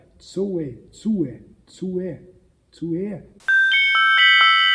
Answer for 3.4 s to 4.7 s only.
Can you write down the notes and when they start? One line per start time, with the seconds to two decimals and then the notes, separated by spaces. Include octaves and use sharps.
3.48 G6
3.72 C#7 G7
3.95 E6
4.18 G6 B6 F#7
4.41 E6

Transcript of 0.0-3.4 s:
tsoe, tsoe, tsoe, tsoe.